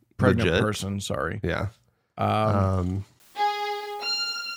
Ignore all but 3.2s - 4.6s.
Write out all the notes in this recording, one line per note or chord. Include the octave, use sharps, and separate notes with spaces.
G#4
F6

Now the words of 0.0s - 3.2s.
pregnant Legit. person, sorry. Yeah. Um, Um,